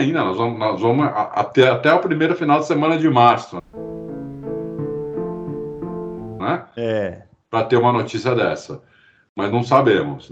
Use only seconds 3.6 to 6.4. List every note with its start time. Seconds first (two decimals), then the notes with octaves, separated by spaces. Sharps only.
3.73 E3 A3
4.08 C#3
4.43 E3 A3
4.78 D3
5.13 F3 A3
5.47 D3
5.82 F3 A3
6.17 A2